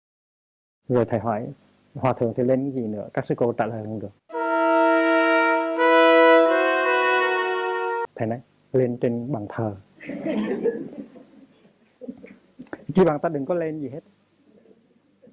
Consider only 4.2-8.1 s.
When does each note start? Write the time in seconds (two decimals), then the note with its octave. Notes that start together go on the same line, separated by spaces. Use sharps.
4.35 E4 A#4
5.79 E4 B4
6.50 F#4 C5
6.86 B4
7.22 A#4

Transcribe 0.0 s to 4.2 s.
rồi thầy hỏi hòa thượng thì lên cái gì nữa? Các sư cô trả lời không được.